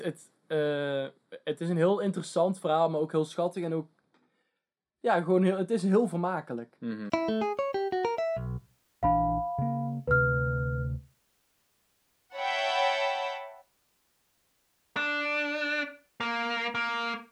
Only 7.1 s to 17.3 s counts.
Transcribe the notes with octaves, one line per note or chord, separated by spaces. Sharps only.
E4
A3
G#4
C#5
G4
F#4
A#4
E5
B1
A#1 E3 D4 F5 B5
C#3 A#3
D2 C3 B4 F6
C#5 E5 F#5 G5 A5 B5
D4
A#3
A#3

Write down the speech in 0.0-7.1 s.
het, eh, het is een heel interessant verhaal, maar ook heel schattig. En ook, ja, gewoon heel, het is heel vermakelijk. Mhm.